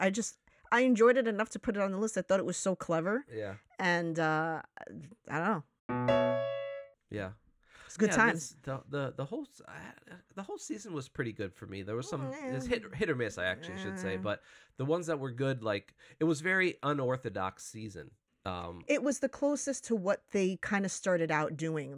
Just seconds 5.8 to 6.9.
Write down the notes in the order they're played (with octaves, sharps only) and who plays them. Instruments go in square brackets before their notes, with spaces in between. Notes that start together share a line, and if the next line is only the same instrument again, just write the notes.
[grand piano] B2
B2 C#5 E5